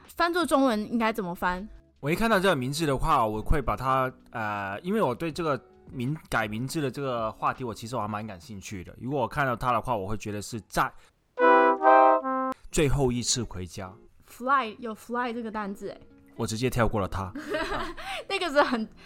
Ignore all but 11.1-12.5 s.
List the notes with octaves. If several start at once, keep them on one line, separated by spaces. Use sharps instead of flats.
C4 E4 G4 B4
D#4 G4 C5 E5 G5
C4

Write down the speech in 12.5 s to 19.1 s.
最后一次回家。Fly 有 fly 这个单字诶，我直接跳过了它。那个是很